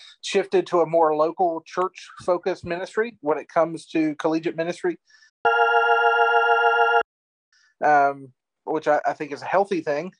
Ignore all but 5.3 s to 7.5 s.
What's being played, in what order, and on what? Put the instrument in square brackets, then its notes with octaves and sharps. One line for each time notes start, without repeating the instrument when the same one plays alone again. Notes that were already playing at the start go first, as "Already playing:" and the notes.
[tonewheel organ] A#4 F5 G#5 F6